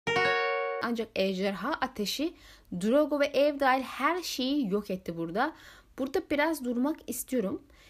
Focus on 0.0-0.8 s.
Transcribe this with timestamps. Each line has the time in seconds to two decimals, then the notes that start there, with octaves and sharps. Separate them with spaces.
0.07 A#4
0.16 F#4
0.25 C#5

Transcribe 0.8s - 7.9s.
Ancak ejderha ateşi Drogo ve ev dahil her şeyi yok etti burada. Burada biraz durmak istiyorum.